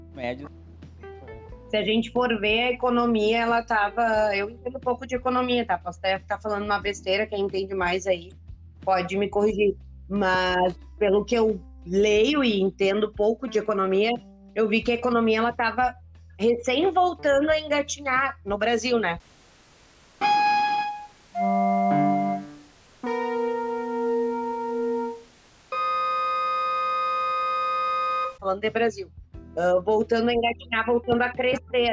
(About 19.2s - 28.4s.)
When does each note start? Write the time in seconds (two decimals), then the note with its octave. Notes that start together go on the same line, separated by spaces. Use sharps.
20.22 G#5
21.35 G3 F5
21.91 D3
23.03 B3 A#4
25.72 C5 D#6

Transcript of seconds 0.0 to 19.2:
médio se a gente for ver a economia, ela tava. Eu entendo um pouco de economia, tá? Posso até estar falando uma besteira, quem entende mais aí pode me corrigir. Mas pelo que eu leio e entendo pouco de economia, eu vi que a economia ela estava recém voltando a engatinhar no Brasil, né?